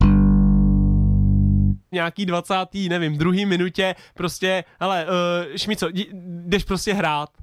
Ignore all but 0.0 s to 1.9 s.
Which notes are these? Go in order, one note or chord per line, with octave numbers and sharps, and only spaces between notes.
G1 G2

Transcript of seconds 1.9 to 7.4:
nějaký 20. nevím, druhý minutě prostě, hele, uh, Šmico, jdeš prostě hrát.